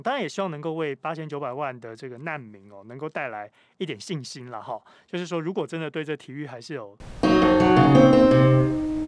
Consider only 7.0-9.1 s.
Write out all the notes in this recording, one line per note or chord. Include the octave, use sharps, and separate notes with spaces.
F#3 D#4
F2
F#3
C#3
C4
C4
C3